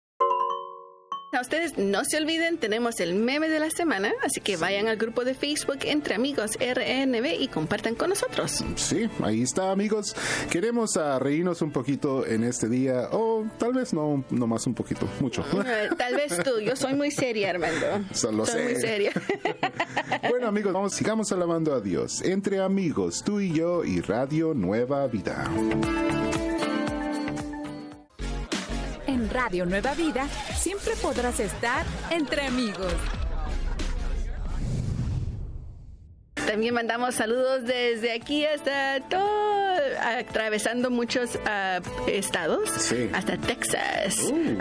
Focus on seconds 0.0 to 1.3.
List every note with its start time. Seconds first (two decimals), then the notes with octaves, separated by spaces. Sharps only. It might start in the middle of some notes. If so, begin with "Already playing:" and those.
0.20 F#4 A#4 C#5 C6
0.30 B5
0.40 C6
0.50 C#6
1.12 C#6